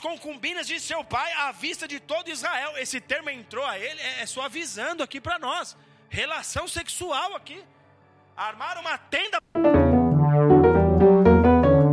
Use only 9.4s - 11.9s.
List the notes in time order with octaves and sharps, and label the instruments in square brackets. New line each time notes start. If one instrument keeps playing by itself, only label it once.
[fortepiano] E4
D4
[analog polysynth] E2 [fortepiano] C#3 C#4
[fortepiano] B3
[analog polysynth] D3
[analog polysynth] E2 [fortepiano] F#3 F#4
[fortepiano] A#4
G3 G4
[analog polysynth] F#3
[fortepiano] G3 G4
[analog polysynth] E2 [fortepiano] A#3 A#4
[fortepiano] B3 B4
[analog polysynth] D3 [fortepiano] C#4 C#5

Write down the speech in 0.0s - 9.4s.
concubinas de seu pai à vista de todo Israel. Esse termo entrou a ele é, é suavizando aqui para nós, relação sexual aqui. Armaram uma tenda